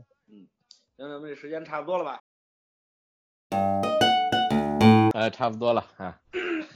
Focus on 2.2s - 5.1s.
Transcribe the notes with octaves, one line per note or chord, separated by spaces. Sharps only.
G2
D#5
F#5
F#5
D2
A2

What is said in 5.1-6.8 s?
呃，差不多了啊。